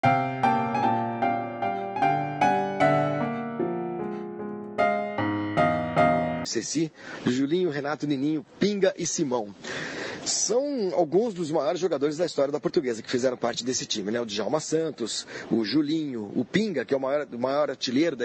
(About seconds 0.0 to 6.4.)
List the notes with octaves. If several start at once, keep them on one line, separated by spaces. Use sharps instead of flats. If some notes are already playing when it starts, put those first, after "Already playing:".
C3 F5 G5
A#3 G5 A5
G#5
A#2 G5 A5
A#2 F5 G5
G3 F5 G5
G#5
D3 F5 G5
G3 F#5 G#5
D3 E5 F#5
A#3
F3
G#3
G#3
G#3 D#5 F5
G#2
E2 D#5 F5
E2 D#5 F5